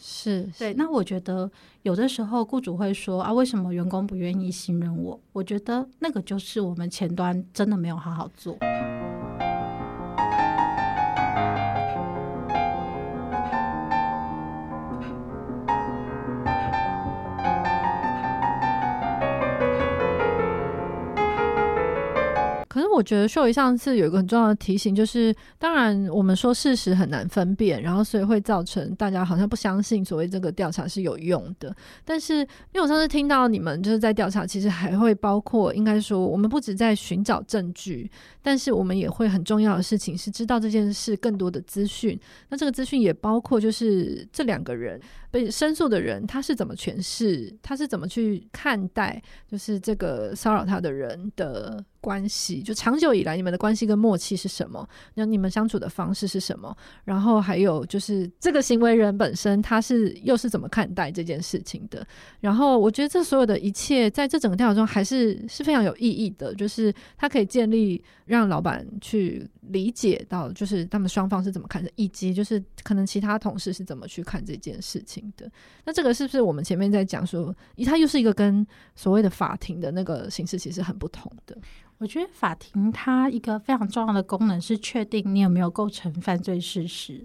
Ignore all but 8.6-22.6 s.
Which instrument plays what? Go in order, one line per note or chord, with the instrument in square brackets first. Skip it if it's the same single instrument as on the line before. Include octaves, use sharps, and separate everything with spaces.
[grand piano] A#2 D#5 F5
A#2
F3
A#1
F3 F5 G5
A#1
A#1
F3
G#2 G#5 A#5
G#5
D#3 G5 A5
G#1 G#5 A#5
G#1 G5 A5
G#1 F#5 G#5
G#1 F#5 G#5
G#2 F5 G5
G#2 F5 G5
C#3 F5 G5
F3
C#3
E2
G#5
E2 F5 G5
F3
C#3
E2
D#2 F#5 G#5
D#2 G5 A5
D#3
D#2 G5 A5
D#2
D#3
D#3
D#2
B2
B2
C#2
B2
C#2 G#5 A#5
B2
C#2
B2
F#1 G5 A5
F#1
G5 A5
F#2
F#1
F#2
G5
F3 F#5 G#5
F#2 G5 A5
F#2 G#5 A#5
B2 G5 A5
C2 G5 A5
C2 G#5 A#5
B2 G5 A5
B2 F#5 G#5
C2 F5 G5
C2 C#5 D#5
B2 C5 D5
E2 B4 C#5
F1 B4 C#5
F3 A4 B4
F3 G#4 A#4
F3 A4
C#3
F3
E2
D2 G#4
D2 G#4 A#4
D2 G#4 A#4
E3 A4 B4
E3 B4 C#5
D2 C5 D5
D2 F#5 G#5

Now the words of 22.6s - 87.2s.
可是我觉得秀仪上次有一个很重要的提醒，就是当然我们说事实很难分辨，然后所以会造成大家好像不相信所谓这个调查是有用的。但是因为我上次听到你们就是在调查，其实还会包括，应该说我们不止在寻找证据，但是我们也会很重要的事情是知道这件事更多的资讯。那这个资讯也包括，就是这两个人被申诉的人他是怎么诠释，他是怎么去看待，就是这个骚扰他的人的。关系就长久以来，你们的关系跟默契是什么？那你们相处的方式是什么？然后还有就是这个行为人本身，他是又是怎么看待这件事情的？然后我觉得这所有的一切，在这整个调查中还是是非常有意义的，就是他可以建立让老板去理解到，就是他们双方是怎么看的，以及就是可能其他同事是怎么去看这件事情的。那这个是不是我们前面在讲说，他又是一个跟所谓的法庭的那个形式其实很不同的？我觉得法庭它一个非常重要的功能是确定你有没有构成犯罪事实。